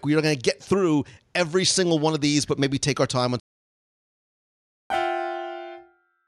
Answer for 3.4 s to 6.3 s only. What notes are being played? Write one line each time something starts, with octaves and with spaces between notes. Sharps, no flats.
F4 E5 F#5 G5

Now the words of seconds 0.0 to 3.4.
We are going to get through every single one of these, but maybe take our time on